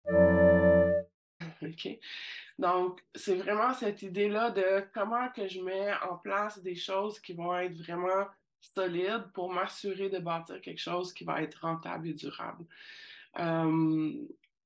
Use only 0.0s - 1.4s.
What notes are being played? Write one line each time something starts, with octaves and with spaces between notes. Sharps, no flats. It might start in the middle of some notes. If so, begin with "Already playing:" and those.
F2 F3 F#3 E4 A4 D5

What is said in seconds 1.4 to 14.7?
OK? Donc, c'est vraiment cette idée-là de comment que je mets en place des choses qui vont être vraiment solides pour m'assurer de bâtir quelque chose qui va être rentable et durable. Euh,